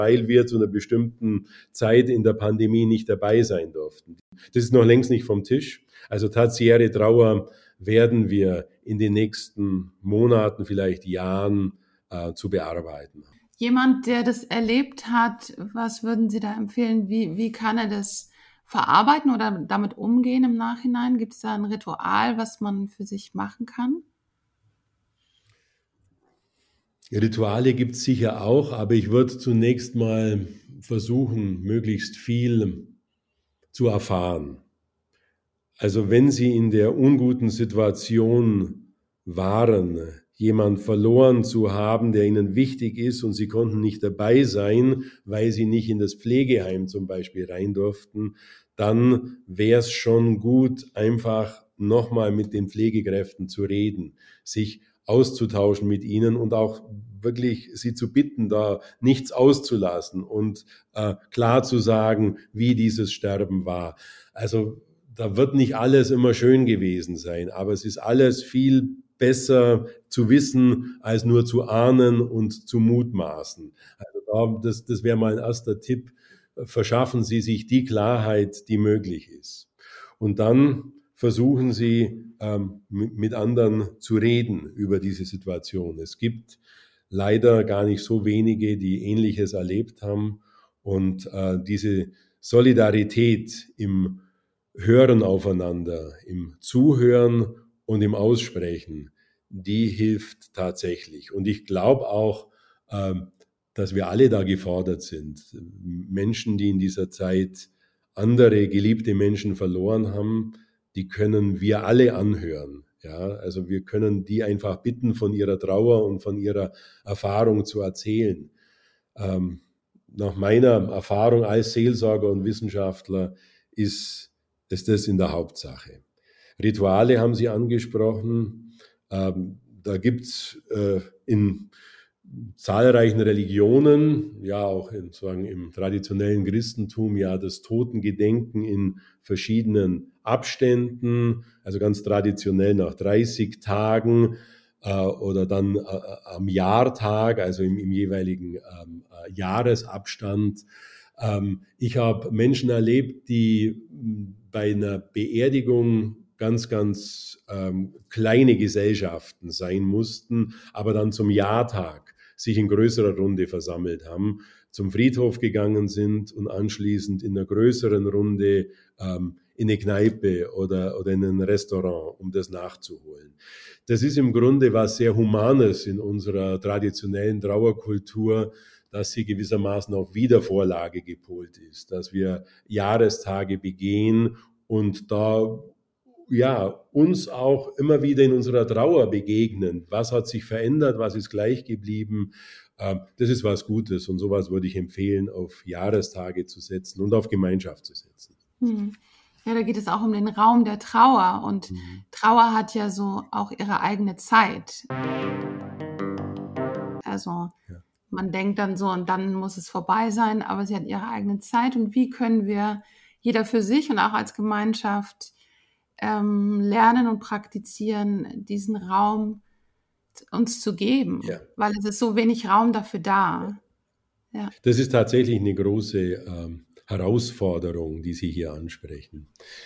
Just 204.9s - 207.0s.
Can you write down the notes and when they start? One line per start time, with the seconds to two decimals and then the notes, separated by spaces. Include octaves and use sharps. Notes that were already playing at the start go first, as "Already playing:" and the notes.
Already playing: G1 C3
205.04 D#3
205.22 G2
205.41 G1
205.61 G1
205.80 D#3
205.99 G2
206.18 G1
206.37 G1
206.56 C3 D#3
206.75 G2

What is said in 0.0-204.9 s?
weil wir zu einer bestimmten Zeit in der Pandemie nicht dabei sein durften. Das ist noch längst nicht vom Tisch. Also tertiäre Trauer werden wir in den nächsten Monaten, vielleicht Jahren äh, zu bearbeiten haben jemand, der das erlebt hat, was würden Sie da empfehlen? Wie, wie kann er das verarbeiten oder damit umgehen im Nachhinein? Gibt es da ein Ritual, was man für sich machen kann? Rituale gibt es sicher auch, aber ich würde zunächst mal versuchen, möglichst viel zu erfahren. Also wenn Sie in der unguten Situation waren, jemand verloren zu haben, der ihnen wichtig ist und sie konnten nicht dabei sein, weil sie nicht in das Pflegeheim zum Beispiel rein durften, dann wäre es schon gut, einfach nochmal mit den Pflegekräften zu reden, sich auszutauschen mit ihnen und auch wirklich sie zu bitten, da nichts auszulassen und äh, klar zu sagen, wie dieses Sterben war. Also da wird nicht alles immer schön gewesen sein, aber es ist alles viel besser zu wissen, als nur zu ahnen und zu mutmaßen. Also das, das wäre mein erster Tipp. Verschaffen Sie sich die Klarheit, die möglich ist. Und dann versuchen Sie ähm, mit anderen zu reden über diese Situation. Es gibt leider gar nicht so wenige, die Ähnliches erlebt haben. Und äh, diese Solidarität im Hören aufeinander, im Zuhören und im Aussprechen, die hilft tatsächlich. Und ich glaube auch, ähm, dass wir alle da gefordert sind. Menschen, die in dieser Zeit andere geliebte Menschen verloren haben, die können wir alle anhören. Ja, also wir können die einfach bitten, von ihrer Trauer und von ihrer Erfahrung zu erzählen. Ähm, nach meiner Erfahrung als Seelsorger und Wissenschaftler ist, ist das in der Hauptsache. Rituale haben Sie angesprochen. Ähm, da gibt's äh, in zahlreichen Religionen, ja auch in, sagen, im traditionellen Christentum, ja das Totengedenken in verschiedenen Abständen, also ganz traditionell nach 30 Tagen äh, oder dann äh, am Jahrtag, also im, im jeweiligen ähm, äh, Jahresabstand. Ähm, ich habe Menschen erlebt, die bei einer Beerdigung ganz, ganz ähm, kleine Gesellschaften sein mussten, aber dann zum Jahrtag sich in größerer Runde versammelt haben, zum Friedhof gegangen sind und anschließend in einer größeren Runde ähm, in eine Kneipe oder, oder in ein Restaurant, um das nachzuholen. Das ist im Grunde was sehr Humanes in unserer traditionellen Trauerkultur, dass sie gewissermaßen auf Wiedervorlage gepolt ist, dass wir Jahrestage begehen und da ja, uns auch immer wieder in unserer Trauer begegnen. Was hat sich verändert? Was ist gleich geblieben? Ähm, das ist was Gutes und sowas würde ich empfehlen, auf Jahrestage zu setzen und auf Gemeinschaft zu setzen. Hm. Ja, da geht es auch um den Raum der Trauer und mhm. Trauer hat ja so auch ihre eigene Zeit.